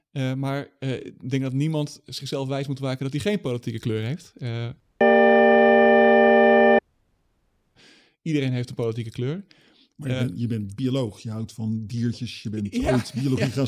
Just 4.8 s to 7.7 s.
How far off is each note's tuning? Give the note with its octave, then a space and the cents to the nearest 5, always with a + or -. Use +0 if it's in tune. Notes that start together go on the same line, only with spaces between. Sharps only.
A#3 -15 G4 +15 D5 +25